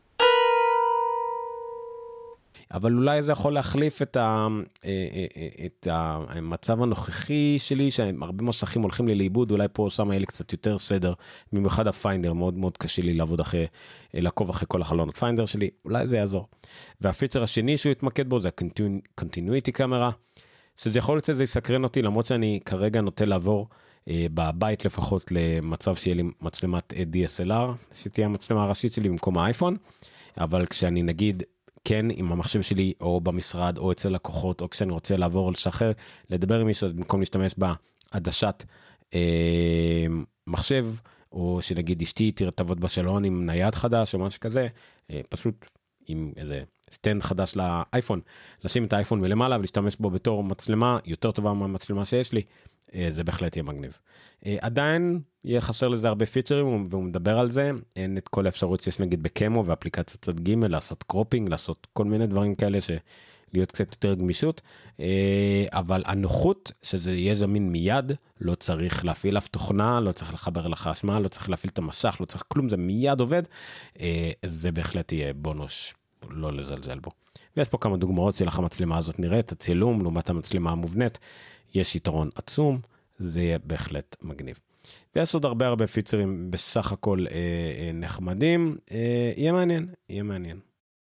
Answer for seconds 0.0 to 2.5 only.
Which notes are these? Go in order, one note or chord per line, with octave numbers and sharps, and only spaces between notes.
A#4 B4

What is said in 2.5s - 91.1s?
אבל אולי זה יכול להחליף את, ה, אה, אה, את המצב הנוכחי שלי שהרבה מסכים הולכים לי לאיבוד אולי פה שם יהיה לי קצת יותר סדר במיוחד הפיינדר מאוד מאוד קשה לי לעבוד אחרי לעקוב אחרי כל החלונות פיינדר שלי אולי זה יעזור. והפיצר השני שהוא יתמקד בו זה ה-continuity camera. שזה יכול להיות שזה יסקרן אותי למרות שאני כרגע נוטה לעבור אה, בבית לפחות למצב שיהיה לי מצלמת אה, DSLR שתהיה המצלמה הראשית שלי במקום האייפון. אבל כשאני נגיד כן עם המחשב שלי או במשרד או אצל לקוחות או כשאני רוצה לעבור לשחרר לדבר עם מישהו אז במקום להשתמש בעדשת אה, מחשב או שנגיד אשתי תעבוד בסלון עם נייד חדש או משהו כזה אה, פשוט עם איזה stand חדש לאייפון לשים את האייפון מלמעלה ולהשתמש בו בתור מצלמה יותר טובה מהמצלמה שיש לי אה, זה בהחלט יהיה מגניב. אה, עדיין יהיה חסר לזה הרבה פיצ'רים והוא מדבר על זה אין את כל האפשרות שיש נגיד ב Camo ואפליקציית צד ג' לעשות cropping לעשות כל מיני דברים כאלה שלהיות קצת יותר גמישות אה, אבל הנוחות שזה יהיה זמין מיד לא צריך להפעיל אף תוכנה לא צריך לחבר לחשמל לא צריך להפעיל את המשך לא צריך כלום זה מיד עובד זה בהחלט יהיה בונוס לא לזלזל בו. ויש פה כמה דוגמאות של איך המצלמה הזאת נראית, הצילום לעומת המצלמה המובנית, יש יתרון עצום, זה יהיה בהחלט מגניב. ויש עוד הרבה הרבה פיצרים בסך הכל אה, אה, נחמדים, אה, יהיה מעניין, יהיה מעניין.